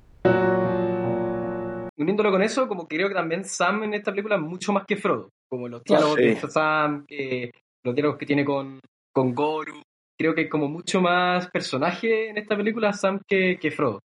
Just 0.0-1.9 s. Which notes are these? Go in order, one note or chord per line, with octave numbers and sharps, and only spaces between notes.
A#2 F#3 F#4
F3
A#2
F3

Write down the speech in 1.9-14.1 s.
Uniéndolo con eso, como creo que también Sam en esta película es mucho más que Frodo. Como los diálogos sí. de Sam, que, los diálogos que tiene con, con Goru, creo que hay como mucho más personaje en esta película Sam que, que Frodo.